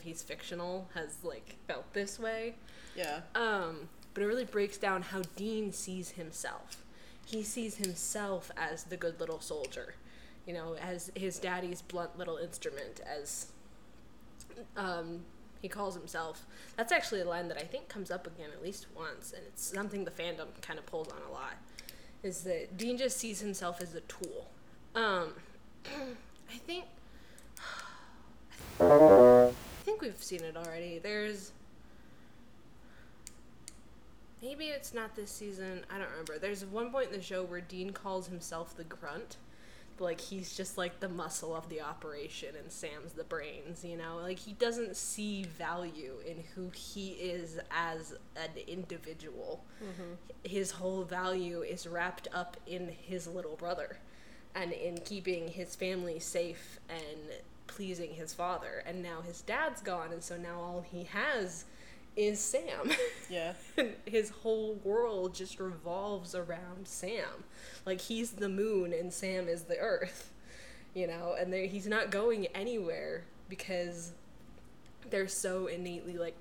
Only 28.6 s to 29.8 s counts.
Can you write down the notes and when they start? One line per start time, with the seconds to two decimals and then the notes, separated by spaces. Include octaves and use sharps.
28.80 F2
28.89 D3
28.99 D#3
29.08 G2
29.17 B2